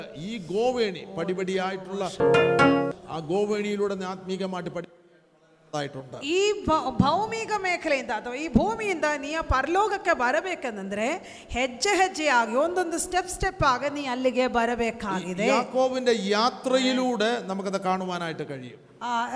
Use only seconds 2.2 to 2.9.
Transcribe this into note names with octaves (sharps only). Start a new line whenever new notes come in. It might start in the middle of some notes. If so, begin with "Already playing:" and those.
Already playing: C#3 F3 A#3
F4
C#4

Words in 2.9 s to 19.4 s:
ആ ഗോവേണിയിലൂടെ നീ ആത്മീകമായിട്ട് പഠി ായിട്ടുണ്ട് ಈ ಭ- ಭೌಮಿಕ ಮೇಖಲೆಯಿಂದ ಅಥವಾ ಈ ಭೂಮಿಯಿಂದ ನೀ ಆ ಪರಲೋಕಕ್ಕೆ ಬರಬೇಕಂದ್ರೆ ಹೆಜ್ಜೆ ಹೆಜ್ಜೆಯಾಗಿ ಒಂದೊಂದು ಸ್ಟೆಪ್ ಸ್ಟೆಪ್ ಆಗಿ ನೀ ಅಲ್ಲಿಗೆ ಬರಬೇಕಾಗಿದೆ യാക്കോബിന്റെ യാത്രയിലൂടെ നമുക്കത് കാണുവാനായിട്ട് കഴിയും ಆ,